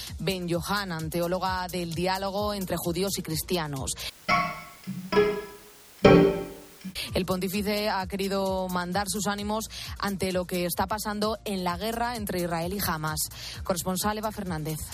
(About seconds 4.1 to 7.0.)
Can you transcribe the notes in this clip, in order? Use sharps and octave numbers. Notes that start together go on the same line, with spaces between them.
E5 F5 A5 C#6
E4 G#4
F3 C#4 D4 G4 A4 A#4